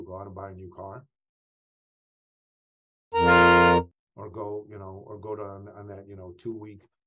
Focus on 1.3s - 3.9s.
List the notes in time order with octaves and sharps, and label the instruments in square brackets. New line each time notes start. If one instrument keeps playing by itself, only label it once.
[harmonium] F2 A#4 A#5
[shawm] F4